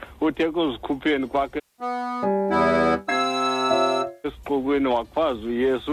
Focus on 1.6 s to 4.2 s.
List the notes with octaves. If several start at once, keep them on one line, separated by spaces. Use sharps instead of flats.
B3
G3 G#5
E2 B3 E4
C3 F5 E6 G#6 C7
F4 C#5 E5